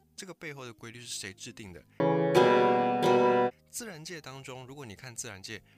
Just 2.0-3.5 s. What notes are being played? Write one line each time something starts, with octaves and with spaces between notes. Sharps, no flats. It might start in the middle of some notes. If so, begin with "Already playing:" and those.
Already playing: C#3 E3 A3
B2 G3 A#3 G#4
B2 G3 A#3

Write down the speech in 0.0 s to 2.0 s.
这个背后的规律是谁制定的？